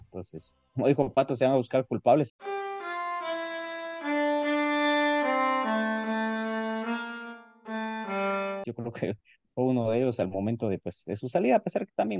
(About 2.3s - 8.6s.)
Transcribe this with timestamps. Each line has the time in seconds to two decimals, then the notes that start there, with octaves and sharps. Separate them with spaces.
2.42 G4
2.82 F4
3.22 E4
4.03 D4
4.44 D4
5.24 C4
5.65 A3
6.05 A3
6.86 A#3
7.67 A3
8.07 G3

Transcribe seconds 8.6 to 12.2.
Yo creo que fue uno de ellos al momento de, pues, de su salida, a pesar que también